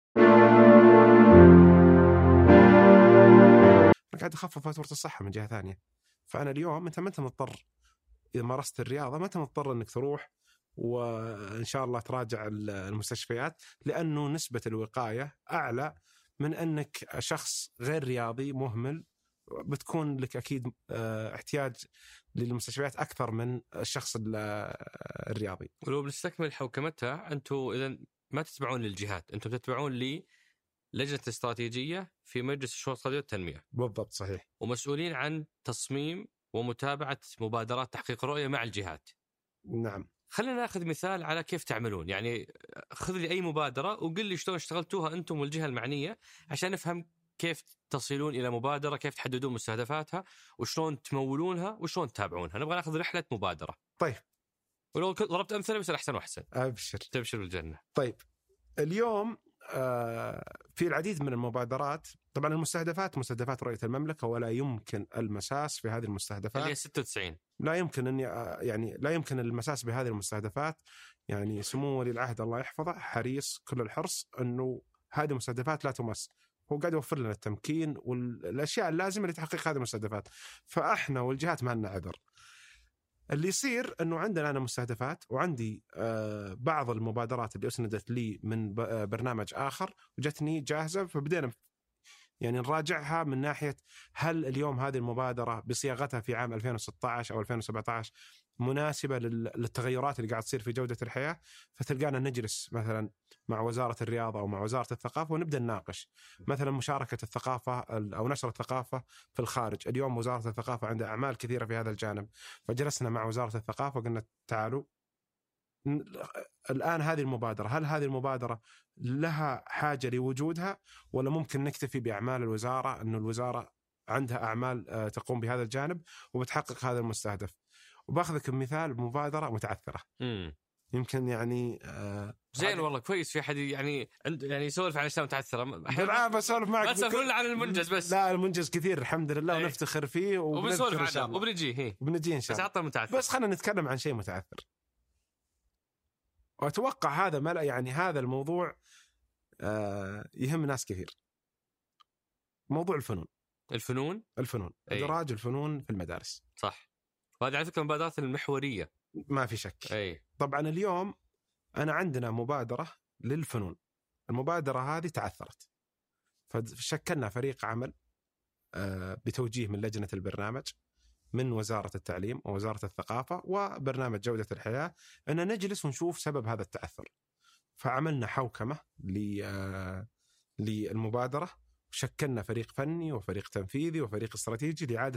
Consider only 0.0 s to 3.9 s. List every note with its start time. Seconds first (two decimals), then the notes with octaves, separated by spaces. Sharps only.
0.15 A#2 A3 D4 F4
1.31 F2 C3 F3
2.45 A#2 G3 D4 F4
3.61 G2 E3 A#3 D4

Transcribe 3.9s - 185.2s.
أنا قاعد أخفف فاتوره الصحة من جهة ثانية. فأنا اليوم أنت ما أنت مضطر إذا مارست الرياضة ما أنت مضطر إنك تروح وإن شاء الله تراجع المستشفيات لأنه نسبة الوقاية أعلى من أنك شخص غير رياضي مهمل بتكون لك أكيد آه، احتياج للمستشفيات أكثر من الشخص الرياضي. ولو بنستكمل حوكمتها أنتم إذا ما تتبعون للجهات، أنتم تتبعون للجنة الاستراتيجية في مجلس الشؤون الاقتصادية والتنمية. بالضبط صحيح. ومسؤولين عن تصميم ومتابعة مبادرات تحقيق الرؤيه مع الجهات. نعم. خلينا ناخذ مثال على كيف تعملون. يعني خذ لي أي مبادرة وقل لي شلون اشتغلتوها أنتم والجهة المعنية عشان نفهم كيف تصلون إلى مبادرة كيف تحددون مستهدفاتها وشلون تمولونها وشلون تتابعونها. نبغى ناخذ رحلة مبادرة. طيب. ولو ضربت أمثلة بيصير أحسن وأحسن. أبشر. تبشر بالجنه طيب. اليوم في العديد من المبادرات طبعا المستهدفات مستهدفات رؤية المملكة ولا يمكن المساس في هذه المستهدفات. اللي هي 96 لا يمكن اني آه، يعني لا يمكن المساس بهذه المستهدفات. يعني سمو ولي العهد الله يحفظه حريص كل الحرص أنه هذه المستهدفات لا تمس. هو قاعد يوفر لنا التمكين والأشياء اللازمة لتحقيق هذه المستهدفات. فأحنا والجهات ما لنا عذر. اللي يصير إنه عندنا أنا مستهدفات وعندي آه بعض المبادرات اللي أسندت لي من آه، برنامج آخر وجتني جاهزة فبدينا يعني نراجعها من ناحية هل اليوم هذه المبادرة بصياغتها في عام 2016 أو 2017 مناسبة للتغيرات اللي قاعد تصير في جودة الحياة فتلقانا نجلس مثلا مع وزارة الرياضة أو مع وزارة الثقافة ونبدأ نناقش. مثلا مشاركة الثقافة أو نشر الثقافة في الخارج، اليوم وزارة الثقافة عندها أعمال كثيرة في هذا الجانب، فجلسنا مع وزارة الثقافة وقلنا تعالوا الآن هذه المبادرة، هل هذه المبادرة لها حاجة لوجودها ولا ممكن نكتفي بأعمال الوزارة إنه الوزارة عندها أعمال آه، تقوم بهذا الجانب وبتحقق هذا المستهدف. وباخذك بمثال بمبادره متعثرة. امم يمكن يعني آه زين والله كويس في أحد يعني يعني يسولف عن أشياء متعثرة. بالعافيه بسولف معك ما تسولفون عن المنجز بس. لا المنجز كثير الحمد لله إيه. ونفتخر فيه وبنسولف عنه وبنجي هي وبنجي إن شاء الله. بس المتعثر بس خلينا نتكلم عن شيء متعثر. وأتوقع هذا ملأ يعني هذا الموضوع آه يهم ناس كثير. موضوع الفنون. الفنون؟ الفنون إدراج الفنون في المدارس. صح. وهذه على فكرة المبادرات المحورية. ما في شك. أي. طبعا اليوم أنا عندنا مبادرة للفنون. المبادرة هذه تعثرت. فشكلنا فريق عمل آه، بتوجيه من لجنة البرنامج من وزارة التعليم ووزارة الثقافة وبرنامج جودة الحياة ان نجلس ونشوف سبب هذا التعثر. فعملنا حوكمة آه، للمبادرة. شكلنا فريق فني وفريق تنفيذي وفريق استراتيجي لإعادة